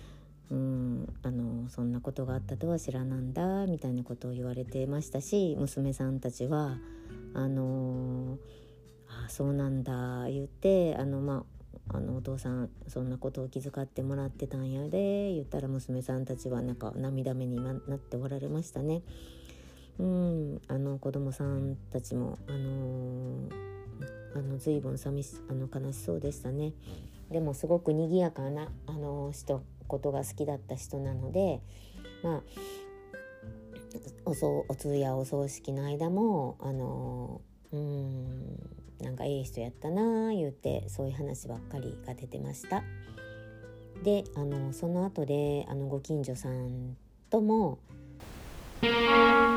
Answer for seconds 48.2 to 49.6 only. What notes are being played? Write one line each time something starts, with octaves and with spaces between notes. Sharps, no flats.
A#3
C#4